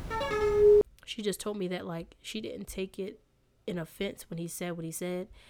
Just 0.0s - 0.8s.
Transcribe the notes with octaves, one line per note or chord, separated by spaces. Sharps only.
A4
C#5
G#4
G#4